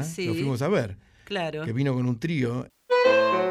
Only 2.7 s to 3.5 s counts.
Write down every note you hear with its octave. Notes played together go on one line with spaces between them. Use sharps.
B4
A2 C5
F#3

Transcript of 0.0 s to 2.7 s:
Sí. Lo fuimos a ver. Claro. que vino con un trío.